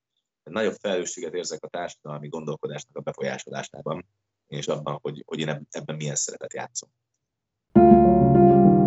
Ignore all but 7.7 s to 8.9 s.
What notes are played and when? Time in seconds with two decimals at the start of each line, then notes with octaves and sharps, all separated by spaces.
7.75 D2 F4
7.91 D2
8.05 F#3
8.20 C#3
8.34 G3 F4
8.50 G3
8.65 D#3